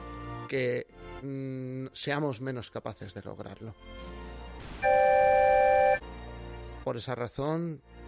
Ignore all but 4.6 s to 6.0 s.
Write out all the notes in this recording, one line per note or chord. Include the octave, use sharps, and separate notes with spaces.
C5 D5 G5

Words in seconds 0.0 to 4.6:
que mm, seamos menos capaces de lograrlo.